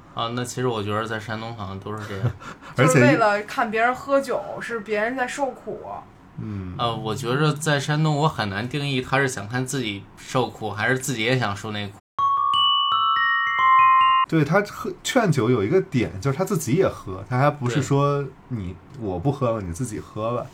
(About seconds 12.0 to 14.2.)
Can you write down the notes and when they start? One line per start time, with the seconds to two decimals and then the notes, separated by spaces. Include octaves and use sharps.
12.19 C#6
12.37 D6
12.54 F#7
12.92 E6
13.16 A#6
13.47 C7
13.59 C6
13.79 D#7
14.01 F7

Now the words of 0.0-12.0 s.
啊，那其实我觉得在山东好像都是这样。而就是为，了看别人喝酒，是别人在受苦。嗯，呃，我觉着在山东我很难定义他是想看自己受苦，还是自己也想受那苦。